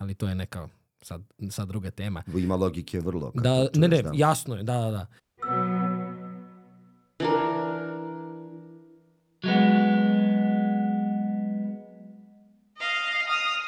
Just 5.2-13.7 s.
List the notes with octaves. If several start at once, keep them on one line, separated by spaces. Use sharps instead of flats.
B2 F#3 B3 E6
E3 D4 A#4
F#3 G#3 B3
D#5 F5
D#6 F6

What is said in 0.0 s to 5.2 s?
Ali to je neka sad, sad druga tema. Ima logike vrlo. Da, ne, ne, da. jasno je, da, da, da.